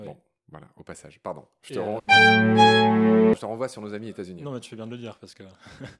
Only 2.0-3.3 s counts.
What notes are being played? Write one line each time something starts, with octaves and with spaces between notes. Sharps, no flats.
A2 F#3 A3 G5
G#5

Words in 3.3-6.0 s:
je te, renvoie sur nos amis états-uniens. Non, mais tu fais bien de le dire, parce que.